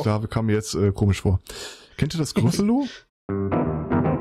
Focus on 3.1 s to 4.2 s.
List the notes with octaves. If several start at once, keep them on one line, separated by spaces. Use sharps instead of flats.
G2
D#3 F3 A#3 B3 D4 E4
D#2
G1 E2 G2 E4 G4 A#4
D#2 D#3 G#3 B3 C4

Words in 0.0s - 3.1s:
Sexsklave kam mir jetzt äh, komisch vor. Kennt ihr das Gryffalo?